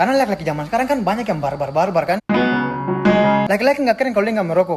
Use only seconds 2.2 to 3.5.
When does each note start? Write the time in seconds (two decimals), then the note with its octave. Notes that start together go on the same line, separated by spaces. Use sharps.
2.29 G#3
2.34 F#3 B3
2.52 C#3
2.70 C#3
2.88 F#3
3.05 F#3 G#3
3.23 C#3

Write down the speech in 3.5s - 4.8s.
Laki-laki nggak keren kalau dia nggak merokok.